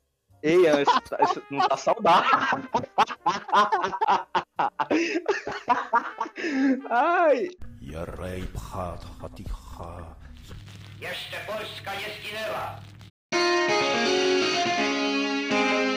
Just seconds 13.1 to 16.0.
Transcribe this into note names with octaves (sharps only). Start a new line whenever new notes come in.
D#4 F4
D#4 G#4
C#4
A#3
C#4 F#4
D#4
F4
F4
G#3 C#4
G#3 C4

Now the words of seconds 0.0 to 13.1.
Ei, isso, tá, isso não tá saudável. Ai. Jeszcze Polska nie zginęła.